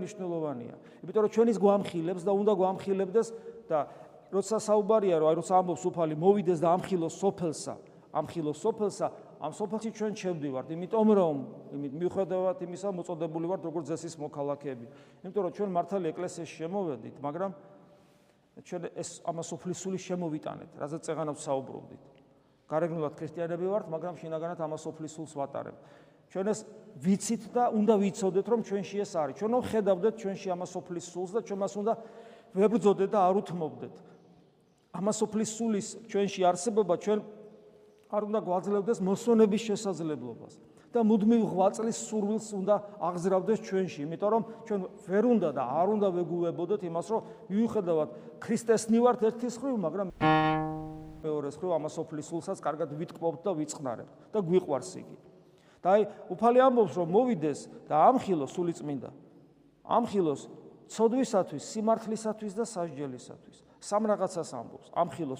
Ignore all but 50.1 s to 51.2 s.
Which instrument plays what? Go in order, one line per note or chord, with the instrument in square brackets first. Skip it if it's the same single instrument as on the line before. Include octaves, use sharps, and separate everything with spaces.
[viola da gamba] D#3